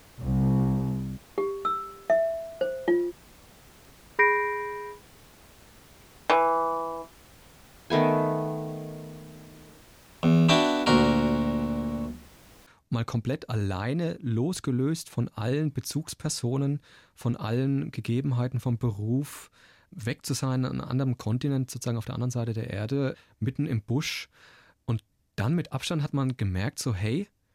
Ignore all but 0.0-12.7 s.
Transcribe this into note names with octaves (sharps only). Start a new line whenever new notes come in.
C2
G4
E6
E5
C5
F4
G#4 B5 G6 A#6 C7 D7
E3
D#3 A3 B3 G#5
E2
B3 D4 E4 F#4 G5 A5
D2 A#2 F#4 A#4